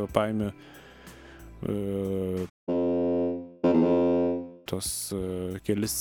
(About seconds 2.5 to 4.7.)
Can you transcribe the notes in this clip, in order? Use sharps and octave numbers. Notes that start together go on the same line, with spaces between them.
F2
F2
E2
F2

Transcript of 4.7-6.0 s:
tos e, kelis